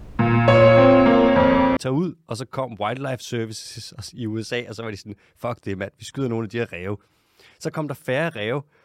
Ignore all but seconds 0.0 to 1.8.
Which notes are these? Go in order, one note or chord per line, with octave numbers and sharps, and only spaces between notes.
A#2
A#2 C#5
C4
A#3
F2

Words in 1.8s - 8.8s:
tager ud, og så kom Wildlife Services i USA, og så var de sådan, fuck det mand, vi skyder nogle af de her ræve. Så kom der færre ræve,